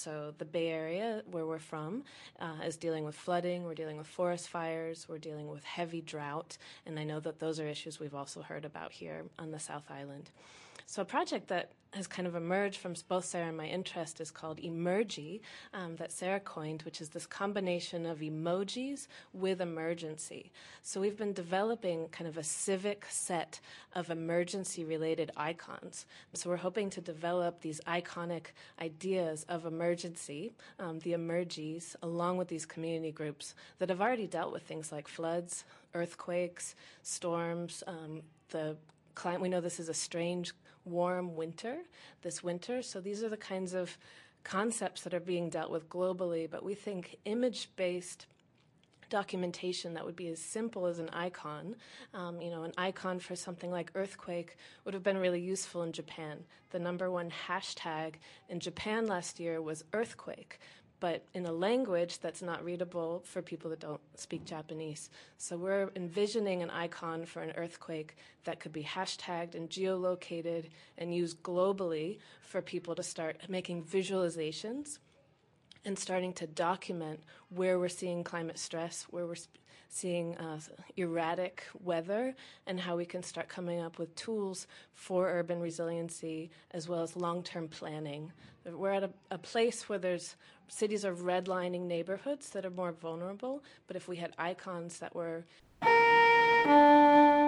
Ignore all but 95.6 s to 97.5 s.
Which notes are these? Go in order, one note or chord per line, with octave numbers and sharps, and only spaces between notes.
A#4
D4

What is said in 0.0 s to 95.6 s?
So the Bay Area, where we're from, uh, is dealing with flooding. We're dealing with forest fires. We're dealing with heavy drought, and I know that those are issues we've also heard about here on the South Island. So a project that has kind of emerged from both Sara and my interest is called Emergy, um, that Sara coined, which is this combination of emojis with emergency. So we've been developing kind of a civic set of emergency related icons. So we're hoping to develop these iconic ideas of emergency, um, the emergies, along with these community groups that have already dealt with things like floods, earthquakes, storms, um, the climate. We know this is a strange warm winter this winter. So these are the kinds of concepts that are being dealt with globally, but we think image based documentation that would be as simple as an icon. Um, you know, an icon for something like earthquake would have been really useful in Japan. The number one hashtag in Japan last year was earthquake but in a language that's not readable for people that don't speak Japanese. So we're envisioning an icon for an earthquake that could be hashtagged and geolocated and used globally for people to start making visualizations and starting to document where we're seeing climate stress, where we're sp- seeing uh, erratic weather, and how we can start coming up with tools for urban resiliency as well as long term planning. We're at a, a place where there's cities are redlining neighborhoods that are more vulnerable, but if we had icons that were